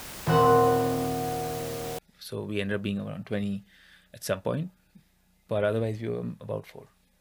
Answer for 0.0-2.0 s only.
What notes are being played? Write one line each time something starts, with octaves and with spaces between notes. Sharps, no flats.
D#1 C4 F#5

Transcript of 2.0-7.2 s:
so we ended up being around 20 at some point but otherwise we were about four.